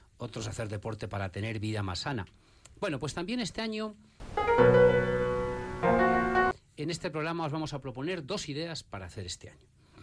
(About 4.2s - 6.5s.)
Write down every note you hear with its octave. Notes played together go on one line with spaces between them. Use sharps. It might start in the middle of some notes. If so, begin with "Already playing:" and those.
G#4
A#4
B2 F#3 B4
B4
B4
A#2 F3 A#4
F#4
F#4
F#4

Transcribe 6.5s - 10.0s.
en este programa, os vamos a proponer dos ideas para hacer este año.